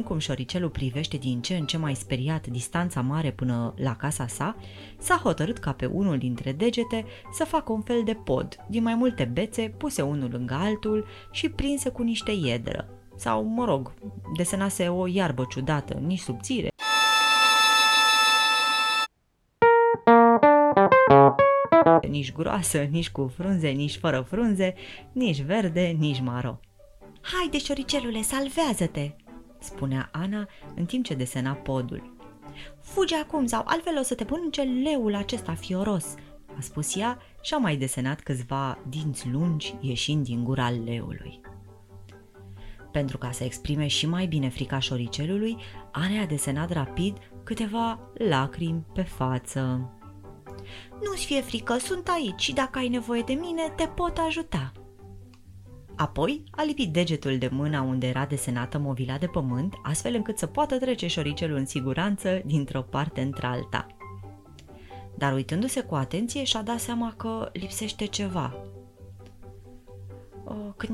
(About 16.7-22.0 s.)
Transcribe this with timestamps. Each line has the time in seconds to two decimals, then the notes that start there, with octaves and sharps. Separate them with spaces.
16.83 A5 E6
19.62 A#4
20.07 A#3
20.43 D4
20.77 G3
20.92 C5
21.10 C#3
21.39 C#5
21.72 E4
21.86 E3